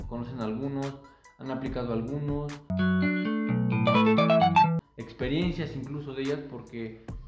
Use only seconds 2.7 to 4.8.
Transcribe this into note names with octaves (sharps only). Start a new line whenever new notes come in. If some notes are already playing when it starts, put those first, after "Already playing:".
Already playing: F#2
F#3
D4
A3
B1
A2
D5
A3 B4
A4
E3 D5
E5
F#2 F#5
A5
E3